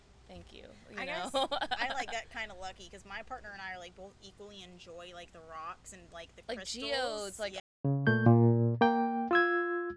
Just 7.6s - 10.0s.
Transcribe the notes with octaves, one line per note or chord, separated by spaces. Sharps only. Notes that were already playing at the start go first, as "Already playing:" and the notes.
C#3
A#2 A3 G6
A#2
A#3 G5
F4 E6 G#6